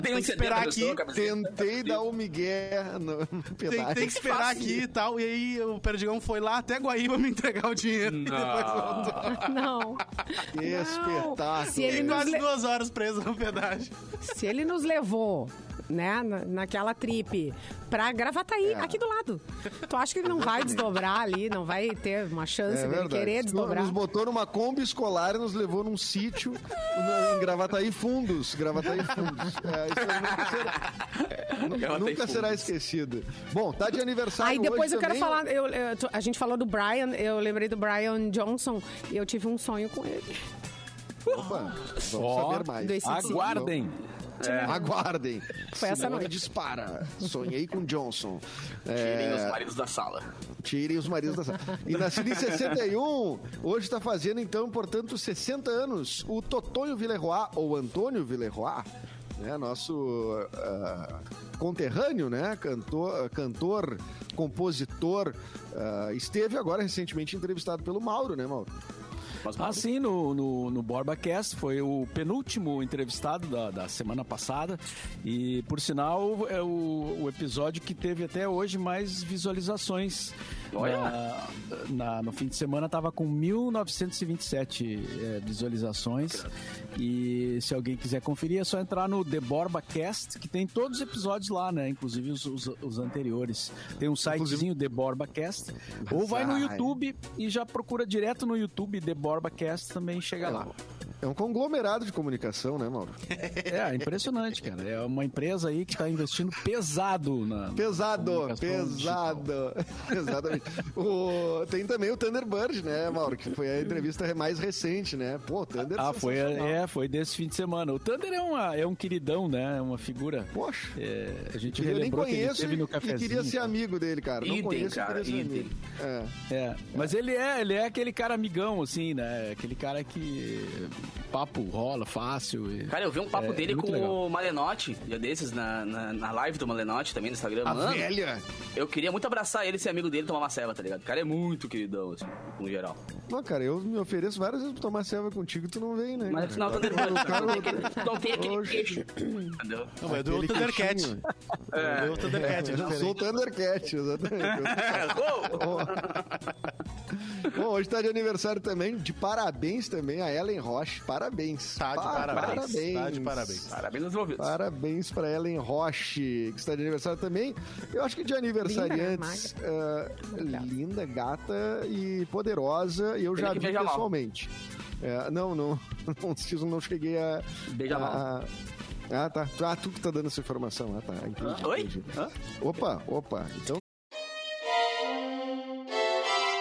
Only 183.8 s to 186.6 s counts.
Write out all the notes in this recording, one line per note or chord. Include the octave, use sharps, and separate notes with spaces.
D#5
A#4 D#5 F5 B5
C4
F#4 A4 C5 E5
G4 F5 B5 C6 D6 E6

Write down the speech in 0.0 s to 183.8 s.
tem um que esperar aqui. Tentei dar o migué no Tem, tem que esperar aqui e tal. E aí o Perdigão foi lá até Guaíba me entregar o dinheiro. E depois voltou. Não. Que espetáculo. Se ele Fiquei nos quase duas horas preso no pedágio. Se ele nos levou, né, na- naquela trip pra Gravataí, É. aqui do lado. Tu acha que ele não vai desdobrar ali, não vai ter uma chance É dele verdade. querer desdobrar? Nos botou numa Kombi escolar e nos levou num sítio em Gravataí Fundos. Gravataí Fundos. É, isso aí nunca será, nunca será esquecido. Bom, tá de aniversário Aí depois hoje eu quero também. falar, eu- eu- tu- a gente falou do Brian, eu lembrei do Brian Johnson e eu tive um sonho com ele. Opa, vamos Ó, saber mais. do AC/DC. Aguardem. Aguardem. Foi essa noite. dispara. Sonhei com Johnson. Tirem É, os maridos da sala. Tirem os maridos da sala. E nascido em 61, hoje está fazendo, então, portanto, 60 anos, o Totonho Villeroy, ou Antônio Villeroy, né, nosso ah, conterrâneo, né, cantor, cantor compositor, ah, esteve agora recentemente entrevistado pelo Mauro, né, Mauro? Mas, Ah, sim, no, no, no BorbaCast, foi o penúltimo entrevistado da, da semana passada. E, por sinal, é o, o episódio que teve até hoje mais visualizações. Olha! Na- na- no fim de semana estava com 1.927 é, visualizações. E se alguém quiser conferir, é só entrar no The BorbaCast, que tem todos os episódios lá, né? Inclusive os, os, os anteriores. Tem um sitezinho The BorbaCast. Ou vai no. YouTube e já procura direto no YouTube The BorbaCast também chega lá. É um conglomerado de comunicação, né, Mauro? É, impressionante, cara. É uma empresa aí que está investindo pesado na. Pesado, digital. pesado. Exatamente. O- tem também o Thunderbird, né, Mauro? Que foi a entrevista mais recente, né? Pô, o Thunder Ah, foi, é, foi desse fim de semana. O Thunder é, uma, é um queridão, né? É uma figura. Poxa. É, a gente Eu nem relembrou que ele conheço no e cafezinho. queria ser amigo dele, cara. Não Idem, conheço cara, idem. É. É, mas ele é, ele é aquele cara amigão, assim, né? Aquele cara que papo rola fácil. E... Cara, eu vi um papo É, dele muito com legal. o Malenotti, dia desses, na, na, na live do Malenotti também no Instagram. A Mano, velha. eu queria muito abraçar ele, ser amigo dele, tomar uma ceva, tá ligado? O cara é muito queridão, assim, no geral. Não, cara, eu me ofereço várias vezes pra tomar selva contigo, tu não vem, né? Mas cara? afinal, tá nervoso, O cara- não tem aquele, não tem aquele queixo. Entendeu? Não, mas do Aquele Thundercat. queixinho. É. Do Thundercat, é Eu sou o Thundercat, exatamente. Bom, hoje tá de aniversário também, de parabéns também a Ellen Roche. Parabéns. Tá de Pa- parabéns. Tá de parabéns. Parabéns aos envolvidos. Parabéns pra Ellen Roche, que está de aniversário também. Eu acho que de aniversariantes. ah, linda, gata e poderosa. E eu já vi pessoalmente. É, não, não, não, não cheguei a. Beija a- mal. Ah, tá. Ah, tu que tá dando essa informação. Ah, tá. Entendi, Oi? entendi. Hã? Opa, opa. Então